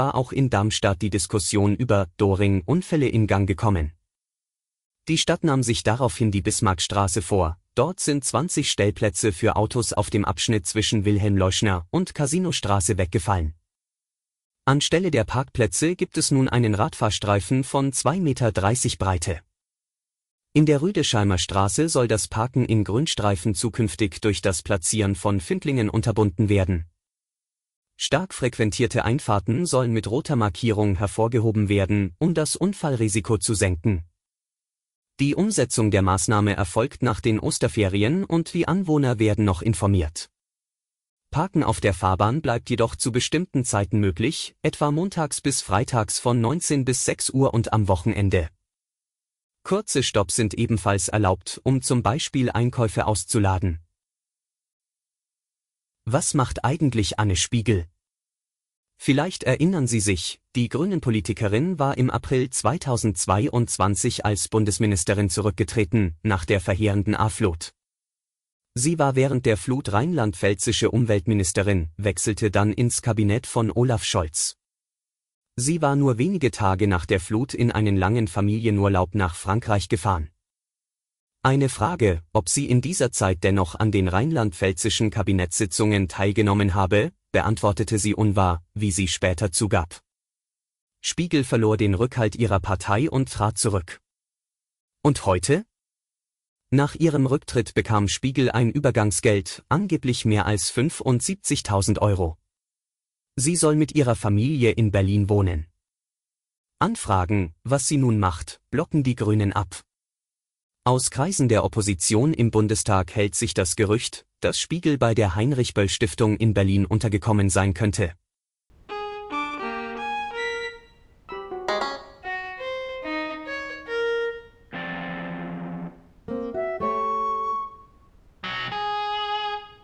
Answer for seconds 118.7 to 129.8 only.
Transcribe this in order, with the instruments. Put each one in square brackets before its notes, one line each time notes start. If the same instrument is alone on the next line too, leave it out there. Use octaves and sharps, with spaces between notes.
[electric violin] G#4
D4 D6
A#3 G4
G#5
A#4 B6
[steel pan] G4 B5 E6
F#4
[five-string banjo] G#3 [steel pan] G4 G5 C#6
[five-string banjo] C#4
[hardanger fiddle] F#4
C5
D#4
C#5
A#4
[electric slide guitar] E2 F3 C4 D5
[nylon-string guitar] A#3 C4
[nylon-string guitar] F#4 [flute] E5
[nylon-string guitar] A3 G4 C#5 [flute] C#6
[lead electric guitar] B1 F#3
G#4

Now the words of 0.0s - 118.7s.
war auch in Darmstadt die Diskussion über Doring-Unfälle in Gang gekommen. Die Stadt nahm sich daraufhin die Bismarckstraße vor, dort sind 20 Stellplätze für Autos auf dem Abschnitt zwischen Wilhelm-Leuschner und Casinostraße weggefallen. Anstelle der Parkplätze gibt es nun einen Radfahrstreifen von 2,30 Meter Breite. In der Rüdesheimer Straße soll das Parken in Grünstreifen zukünftig durch das Platzieren von Findlingen unterbunden werden. Stark frequentierte Einfahrten sollen mit roter Markierung hervorgehoben werden, um das Unfallrisiko zu senken. Die Umsetzung der Maßnahme erfolgt nach den Osterferien und die Anwohner werden noch informiert. Parken auf der Fahrbahn bleibt jedoch zu bestimmten Zeiten möglich, etwa montags bis freitags von 19 bis 6 Uhr und am Wochenende. Kurze Stopps sind ebenfalls erlaubt, um zum Beispiel Einkäufe auszuladen. Was macht eigentlich Anne Spiegel? Vielleicht erinnern Sie sich, die Grünen-Politikerin war im April 2022 als Bundesministerin zurückgetreten, nach der verheerenden A-Flut. Sie war während der Flut rheinland-pfälzische Umweltministerin, wechselte dann ins Kabinett von Olaf Scholz. Sie war nur wenige Tage nach der Flut in einen langen Familienurlaub nach Frankreich gefahren. Eine Frage, ob sie in dieser Zeit dennoch an den rheinland-pfälzischen Kabinettssitzungen teilgenommen habe, beantwortete sie unwahr, wie sie später zugab. Spiegel verlor den Rückhalt ihrer Partei und trat zurück. Und heute? Nach ihrem Rücktritt bekam Spiegel ein Übergangsgeld, angeblich mehr als 75.000 Euro. Sie soll mit ihrer Familie in Berlin wohnen. Anfragen, was sie nun macht, blocken die Grünen ab. Aus Kreisen der Opposition im Bundestag hält sich das Gerücht, dass Spiegel bei der Heinrich-Böll-Stiftung in Berlin untergekommen sein könnte.